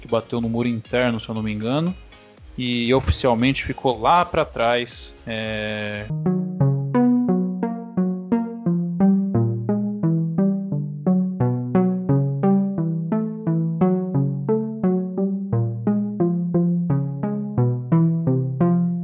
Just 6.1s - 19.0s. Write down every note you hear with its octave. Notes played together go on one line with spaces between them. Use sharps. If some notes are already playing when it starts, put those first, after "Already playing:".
Already playing: D#3
F#3
C#3
B3
F#3
A#3
F#3
A#3
F3
G3
A#2
G#3
E3
G3
D3
F#3
B2
F#3
C#3
G3
E3
A3
E3
F#3
C#3
A3
F#3
G3
A#2
G#3
F3
F3
C#3
G#3
B2
E3
C3
F3